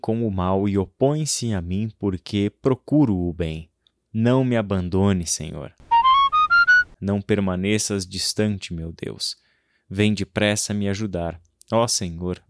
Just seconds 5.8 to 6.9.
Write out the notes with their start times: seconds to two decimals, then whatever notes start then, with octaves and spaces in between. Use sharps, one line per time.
5.91 A#5
6.03 C6
6.14 C#6
6.32 D#6
6.50 F6
6.68 F#6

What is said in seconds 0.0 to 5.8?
com o mal e opõem-se a mim porque procuro o bem. Não me abandone, Senhor.